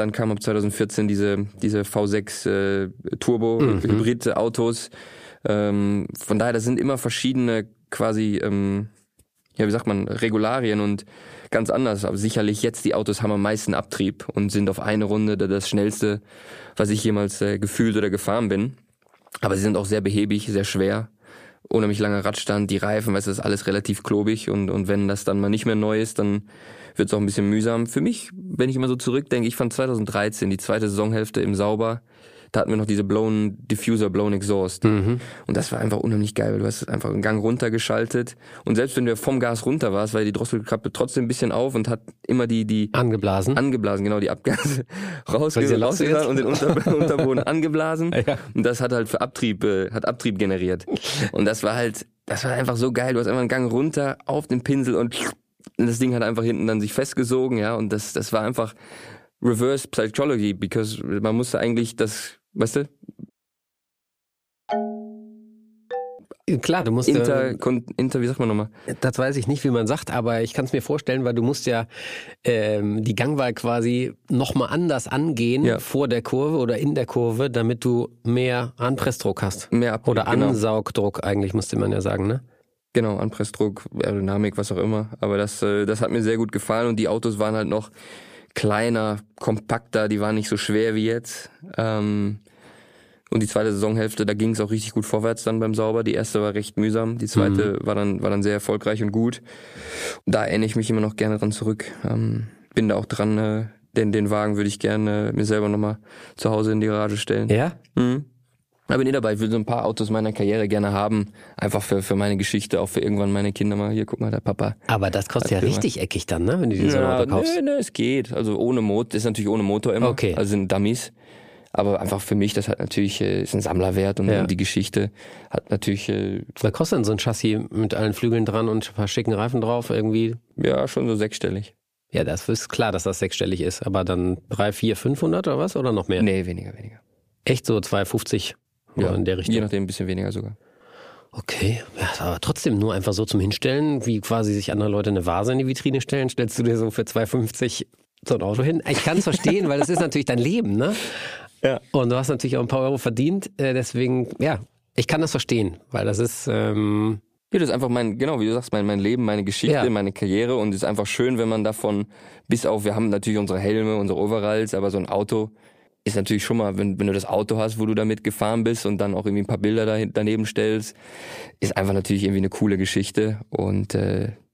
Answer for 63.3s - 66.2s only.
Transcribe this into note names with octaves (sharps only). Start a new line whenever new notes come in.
A3 G#4 D#5 F5 G#5
B4 G5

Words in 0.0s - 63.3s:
Dann kam ab 2014 diese, diese V6 äh, Turbo Hybrid Autos. Ähm, von daher, das sind immer verschiedene quasi, ähm, ja, wie sagt man, Regularien und ganz anders. Aber sicherlich jetzt die Autos haben am meisten Abtrieb und sind auf eine Runde da- das schnellste, was ich jemals äh, gefühlt oder gefahren bin. Aber sie sind auch sehr behäbig, sehr schwer. Unheimlich langer Radstand, die Reifen, weißt du, das ist alles relativ klobig und, und wenn das dann mal nicht mehr neu ist, dann wird es auch ein bisschen mühsam. Für mich, wenn ich immer so zurückdenke, ich fand 2013, die zweite Saisonhälfte im Sauber, da hatten wir noch diese Blown Diffuser, Blown Exhaust. Und das war einfach unheimlich geil, weil du hast einfach einen Gang runtergeschaltet. Und selbst wenn du vom Gas runter warst, war die Drosselklappe trotzdem ein bisschen auf und hat immer die, die Angeblasen. angeblasen, genau, die Abgase rausge jetzt? und den Unter Unterboden angeblasen. Ja. Und das hat halt für Abtrieb, äh, hat Abtrieb generiert. Und das war halt, das war einfach so geil. Du hast einfach einen Gang runter auf den Pinsel und das Ding hat einfach hinten dann sich festgesogen, ja. Und das, das war einfach Reverse Psychology, because man musste eigentlich das, weißt du,